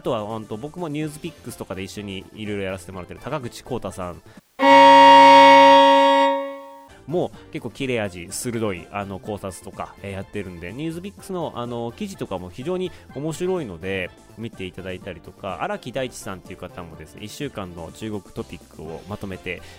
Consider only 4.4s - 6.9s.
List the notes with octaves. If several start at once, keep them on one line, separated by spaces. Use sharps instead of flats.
C#4 A#5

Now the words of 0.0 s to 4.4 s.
あとは本当僕もニュースピックスとかで一緒にいろいろやらせてもらってる高口浩太さん